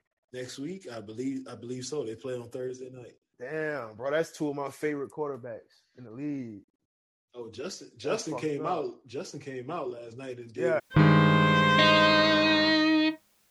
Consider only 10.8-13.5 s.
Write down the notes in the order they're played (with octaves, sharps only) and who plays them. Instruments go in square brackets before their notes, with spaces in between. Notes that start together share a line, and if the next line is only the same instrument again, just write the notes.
[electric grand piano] G2 G#3 [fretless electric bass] D#3 [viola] C5
[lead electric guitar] D#4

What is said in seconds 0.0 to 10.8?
Next week, I believe, I believe so. They play on Thursday night. Damn, bro, that's two of my favorite quarterbacks in the league. Oh, Justin, Justin came up. out. Justin came out last night and did Yeah.